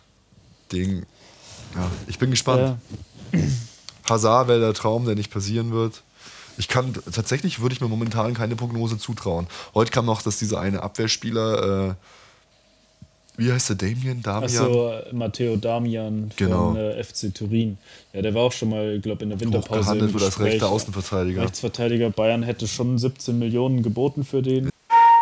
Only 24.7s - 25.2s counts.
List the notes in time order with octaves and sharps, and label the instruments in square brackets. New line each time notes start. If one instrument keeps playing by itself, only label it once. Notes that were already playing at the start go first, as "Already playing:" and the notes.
[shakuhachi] A#5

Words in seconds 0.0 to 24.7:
Den, ja, ich bin gespannt. Ja. Hazard wäre der Traum, der nicht passieren wird. Ich kann tatsächlich würde ich mir momentan keine Prognose zutrauen. Heute kam noch, dass dieser eine Abwehrspieler, äh, wie heißt der Damien? Damian? Achso, Matteo Damian genau. von äh, FC Turin. Ja, der war auch schon mal, ich glaube, in der Winterpause. Gehandelt wird als rechter Außenverteidiger. Rechtsverteidiger Bayern hätte schon 17 Millionen geboten für den.